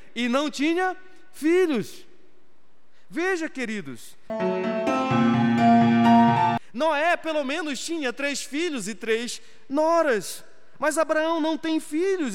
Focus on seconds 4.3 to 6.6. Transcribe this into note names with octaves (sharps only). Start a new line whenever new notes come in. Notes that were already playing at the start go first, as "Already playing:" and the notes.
Already playing: A3
F#3
A3
C4
A#2
A#2
A#3
A#2
A#3 A#5
A#2
A5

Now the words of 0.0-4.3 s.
e não tinha filhos. Veja, queridos,